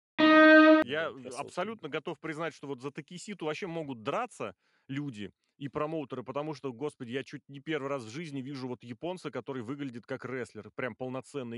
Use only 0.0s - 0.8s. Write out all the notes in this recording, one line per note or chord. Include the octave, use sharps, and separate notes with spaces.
D#4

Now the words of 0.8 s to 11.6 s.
Я абсолютно готов признать, что вот за Такиситу вообще могут драться люди и промоутеры, потому что, господи, я чуть не первый раз в жизни вижу вот японца, который выглядит как рестлер, прям полноценный.